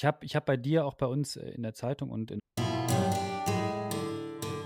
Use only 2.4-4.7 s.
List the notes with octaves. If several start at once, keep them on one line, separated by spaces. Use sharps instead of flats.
F2 B2 E4 F4
F#2 C3 G3
D4 G4
A2 G#3
D3
D3